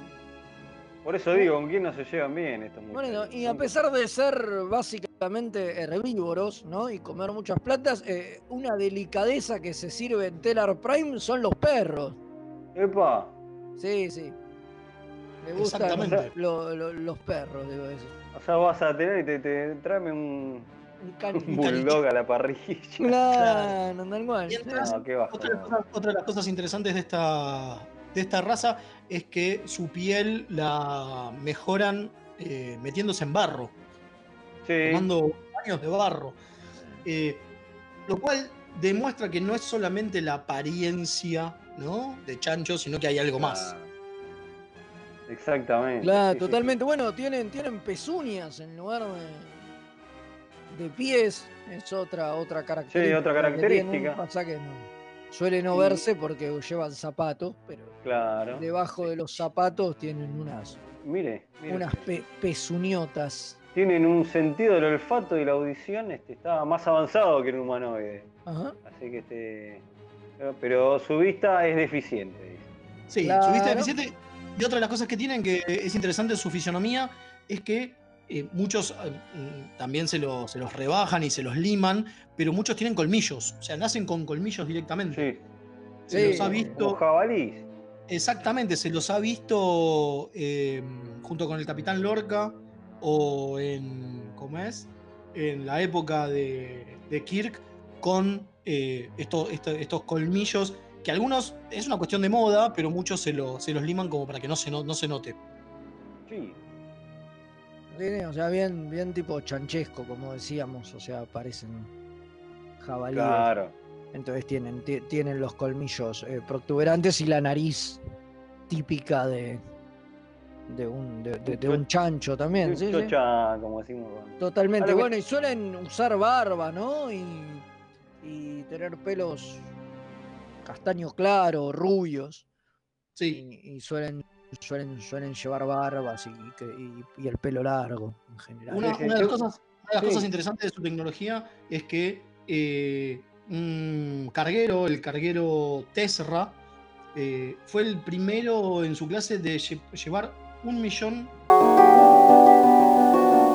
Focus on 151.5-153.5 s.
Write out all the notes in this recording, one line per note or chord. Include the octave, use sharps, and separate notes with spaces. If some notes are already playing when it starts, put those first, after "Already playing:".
Already playing: F#3 F#4 G#4
A#3 D#4
F#3 G4
B3 D4
F#3
B3 D4
F#3 G4
B3 D4
F#3
B3 D4
F3 F#4
A#3 D4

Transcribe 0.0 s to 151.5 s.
Por eso digo, ¿con quién no se llevan bien estos muchachos? Bueno, y a pesar de ser básicamente herbívoros, ¿no? Y comer muchas plantas, eh, una delicadeza que se sirve en Telar Prime son los perros. ¡Epa! Sí, sí. Me gustan Exactamente. lo- lo- los perros, debo decir. O sea, vas a tener y te, te tráeme un, Un bulldog a la parrilla. Claro, tal cual. No, qué bajo. Otra, de las cosas- otra de las cosas interesantes de esta, de esta raza es que su piel la mejoran eh, metiéndose en barro, Sí. tomando baños de barro. Eh, lo cual demuestra que no es solamente la apariencia ¿no? de chancho, sino que hay algo más. Exactamente. Claro, Sí, sí, totalmente. Bueno, tienen, tienen pezuñas en lugar de, de pies. Es otra, otra característica. Sí, otra característica. Pasa que no. Suele no Sí. verse porque llevan zapatos, pero Claro. debajo de los zapatos tienen unas, Mire, mire. unas pe- pezuñotas. Tienen un sentido del olfato y la audición este, está más avanzado que un humanoide. Ajá. Así que este. pero- Pero su vista es deficiente. dice. Sí, Claro. su vista deficiente. Y otra de las cosas que tienen que es interesante en su fisionomía es que eh, muchos eh, también se, lo- se los rebajan y se los liman, pero muchos tienen colmillos. O sea, nacen con colmillos directamente. Sí. Se Sí, los ha visto. Jabalís. Exactamente, se los ha visto eh, junto con el Capitán Lorca o en. ¿Cómo es? En la época de, de Kirk con eh, estos, estos, estos colmillos que algunos es una cuestión de moda, pero muchos se, lo- se los liman como para que no se, no, no se note. Sí. Sí, O sea, bien, bien tipo chanchesco, como decíamos. O sea, parecen jabalíes. Claro. Entonces tienen, ti- tienen los colmillos eh, protuberantes y la nariz típica de, de, un, de, de- de un chancho también. sí, como decimos. bueno. Totalmente. Bueno, y suelen usar barba, ¿no? Y, y tener pelos castaño claro, rubios. Sí. Y, y suelen, suelen, suelen llevar barbas y, que- y- y el pelo largo en general. Una, una de las, cosas, una de las Sí. cosas interesantes de su tecnología es que eh, un carguero, el carguero Tesra, eh, fue el primero en su clase de lle- llevar un millón